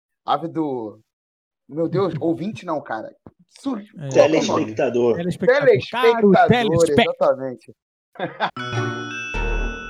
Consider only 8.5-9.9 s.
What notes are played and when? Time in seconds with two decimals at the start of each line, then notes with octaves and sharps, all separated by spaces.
8.56 B2 E6 F#6 C#7
8.73 A#2 D4 F#4 D#7
9.11 G6 E7
9.34 D#1 A4 A#4